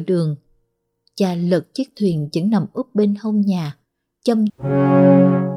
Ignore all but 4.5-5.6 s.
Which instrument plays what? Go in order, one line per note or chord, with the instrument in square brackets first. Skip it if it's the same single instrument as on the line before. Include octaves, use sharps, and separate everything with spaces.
[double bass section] C#3 F#3 C#4